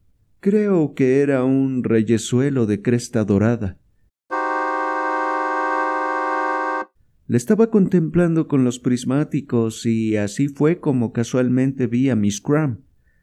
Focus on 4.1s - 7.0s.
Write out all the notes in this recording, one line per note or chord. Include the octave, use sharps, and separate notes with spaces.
D#4 F#4 G4 C5